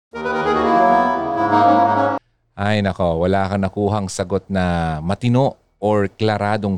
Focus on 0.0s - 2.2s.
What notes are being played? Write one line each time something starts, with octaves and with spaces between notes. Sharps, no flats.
D#2 A#4
B4
D#3 A#4
D#2 G#4
F#4
A#3 E4
F#3
B3
D#2
C#3
G#2 E4
A#3 D#4
G#2 C#4
E4
G#2 D#4
C#4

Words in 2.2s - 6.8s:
Ay nako, wala kang nakuhang sagot na matino or klaradong